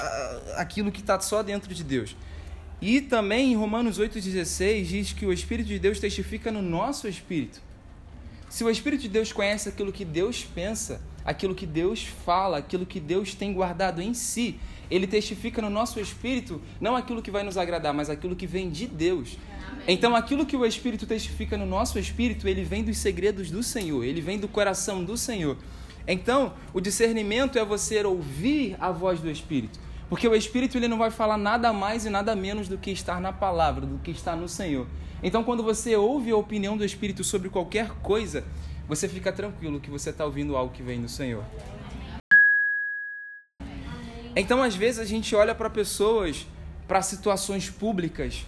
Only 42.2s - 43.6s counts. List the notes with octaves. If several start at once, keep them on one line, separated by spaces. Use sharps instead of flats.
G#6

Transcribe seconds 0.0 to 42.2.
aquilo que está só dentro de Deus. E também em Romanos 8,16 diz que o Espírito de Deus testifica no nosso espírito. Se o Espírito de Deus conhece aquilo que Deus pensa, aquilo que Deus fala, aquilo que Deus tem guardado em si, ele testifica no nosso espírito não aquilo que vai nos agradar, mas aquilo que vem de Deus. Então, aquilo que o Espírito testifica no nosso espírito, ele vem dos segredos do Senhor, ele vem do coração do Senhor. Então, o discernimento é você ouvir a voz do Espírito. Porque o Espírito ele não vai falar nada mais e nada menos do que estar na palavra, do que estar no Senhor. Então, quando você ouve a opinião do Espírito sobre qualquer coisa, você fica tranquilo que você está ouvindo algo que vem do Senhor.